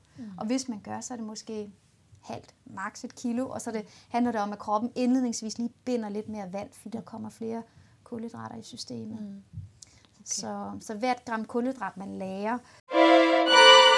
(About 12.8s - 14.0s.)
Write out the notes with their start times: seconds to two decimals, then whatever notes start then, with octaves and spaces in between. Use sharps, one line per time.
12.92 E4 C5 D5 E5 F5
13.48 A4 C5 A#5 B5 D6 F#6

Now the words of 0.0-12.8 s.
Mm. Og hvis man gør, så er det måske halvt, maks et kilo, og så det, handler det om, at kroppen indledningsvis lige binder lidt mere vand, fordi der kommer flere kulhydrater i systemet. Mm. Okay. Så, så hvert gram kulhydrat, man lærer,